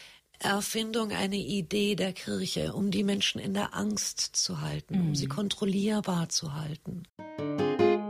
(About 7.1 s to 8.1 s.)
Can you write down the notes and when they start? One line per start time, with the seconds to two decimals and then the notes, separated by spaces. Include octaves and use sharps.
7.19 D#4
7.38 D3
7.58 C4 F4 G#4
7.79 G#3 F4 G#4